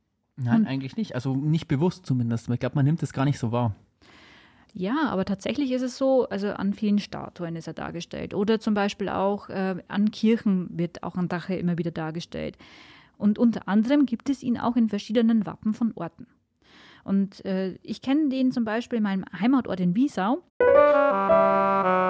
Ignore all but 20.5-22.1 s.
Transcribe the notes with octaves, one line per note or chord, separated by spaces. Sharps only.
B4
C#5
D4 D5
C#4
G3
G3 E5
F#3